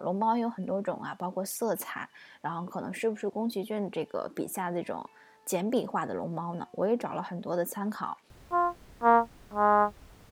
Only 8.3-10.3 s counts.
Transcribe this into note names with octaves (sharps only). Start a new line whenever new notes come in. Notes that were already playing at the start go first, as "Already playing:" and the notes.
F4
A#3
G#3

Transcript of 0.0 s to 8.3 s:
龙猫有很多种啊，包括色彩，然后可能是不是宫崎骏这个笔下这种。简笔画的龙猫呢，我也找了很多的参考。